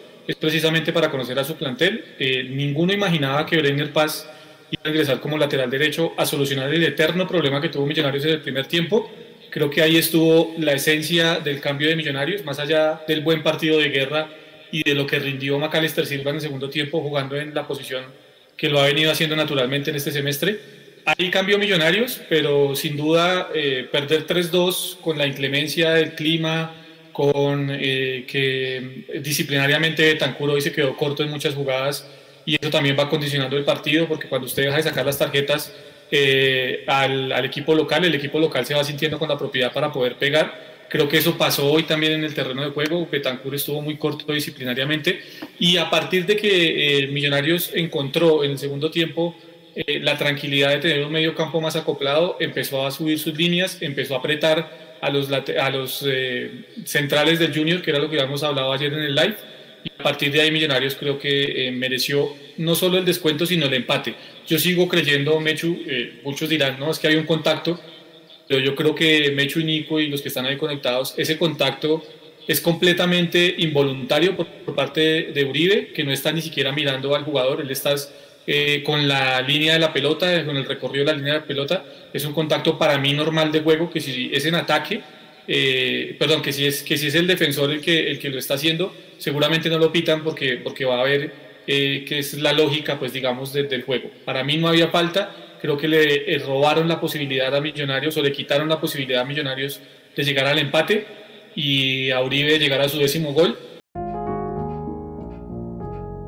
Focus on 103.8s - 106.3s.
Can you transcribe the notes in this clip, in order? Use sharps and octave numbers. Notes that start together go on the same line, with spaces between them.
G#1 F4
G#4
G#2 D#3 F#4
F#4
D#2 G#4
D#3
A#1
A#2 F3
F#1 G#4